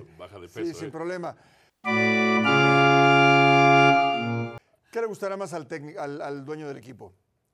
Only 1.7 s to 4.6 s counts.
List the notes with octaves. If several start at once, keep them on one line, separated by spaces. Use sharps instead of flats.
A2 F#4 D5 B5 D6
C#3 F4 G#4 F5 D6 F6
A#2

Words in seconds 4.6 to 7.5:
¿Qué le gustará más al, al, al dueño del equipo?